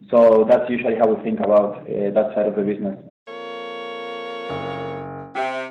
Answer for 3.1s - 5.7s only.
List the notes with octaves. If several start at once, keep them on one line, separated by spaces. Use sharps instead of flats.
F2 A#3 C#5
F#1
C3 G4 E5 G5